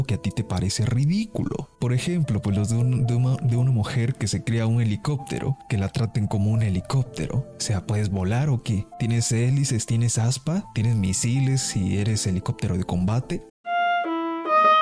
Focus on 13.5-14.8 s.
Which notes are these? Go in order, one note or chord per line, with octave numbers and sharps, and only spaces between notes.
F5
E4
D#5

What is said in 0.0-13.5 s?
que a ti te parece ridículo. Por ejemplo, pues los de, una, de una mujer que se crea un helicóptero, que la traten como un helicóptero. O sea, ¿puedes volar o qué? ¿Tienes hélices? ¿Tienes aspa? ¿Tienes misiles si eres helicóptero de combate?